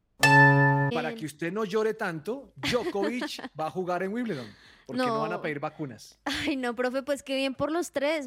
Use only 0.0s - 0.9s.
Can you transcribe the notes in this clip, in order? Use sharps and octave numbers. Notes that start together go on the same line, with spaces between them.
C#3 A5